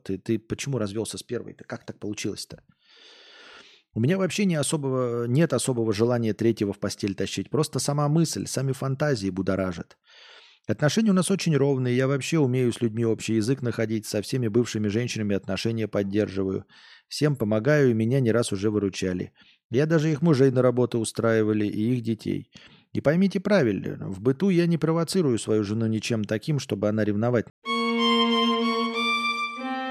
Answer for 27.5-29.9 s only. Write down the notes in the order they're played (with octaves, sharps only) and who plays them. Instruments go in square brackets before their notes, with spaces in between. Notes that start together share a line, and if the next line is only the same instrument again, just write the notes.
[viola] A#3 [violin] C#6
[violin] C6
C6
C#6
D6
[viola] C4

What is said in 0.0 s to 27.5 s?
Ты, ты почему развелся с первой-то? Как так получилось-то? У меня вообще не особого, нет особого желания третьего в постель тащить. Просто сама мысль, сами фантазии будоражат. Отношения у нас очень ровные. Я вообще умею с людьми общий язык находить. Со всеми бывшими женщинами отношения поддерживаю. Всем помогаю, и меня не раз уже выручали. Я даже их мужей на работу устраивали, и их детей. И поймите правильно, в быту я не провоцирую свою жену ничем таким, чтобы она ревновать